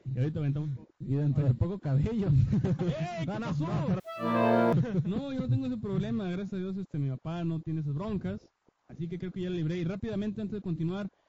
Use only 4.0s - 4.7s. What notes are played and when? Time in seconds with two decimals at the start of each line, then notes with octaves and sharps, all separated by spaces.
4.07 E5
4.18 A#2 F3 A#3 E4 D5
4.34 C5
4.42 A4
4.50 A#4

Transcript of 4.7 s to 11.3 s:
no. Yo no tengo ese problema, gracias a Dios este mi papá no tiene esas broncas, así que creo que ya le libré. Y rápidamente antes de continuar,